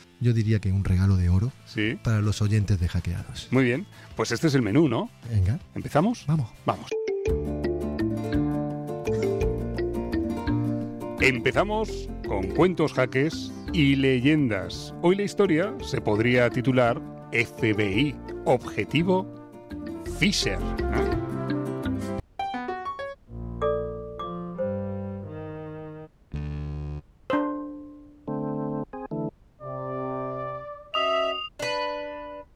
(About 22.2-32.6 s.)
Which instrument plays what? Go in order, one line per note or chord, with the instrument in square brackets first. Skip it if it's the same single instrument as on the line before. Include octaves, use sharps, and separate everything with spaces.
[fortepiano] G5
B3
F#4
C#6
C#5
[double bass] A#1
[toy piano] A4 D5 D6
[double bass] F3 [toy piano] D6
[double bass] G2 G3 [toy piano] C5
[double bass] D#3
[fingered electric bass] D2
[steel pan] D4 C5
[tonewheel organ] D3 A3 C4
C4 G#4
D3 E3 A3
[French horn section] C3 [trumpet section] D5
[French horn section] C#4 F#4 D#5 [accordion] E5 [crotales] D#6 F7
[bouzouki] D4 B4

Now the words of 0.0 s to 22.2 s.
yo diría que un regalo de oro Sí. para los oyentes de hackeados. Muy bien. Pues este es el menú, ¿no? Venga, ¿Empezamos? vamos. Vamos. Empezamos con cuentos jaques y leyendas. Hoy la historia se podría titular FBI, Objetivo Fisher.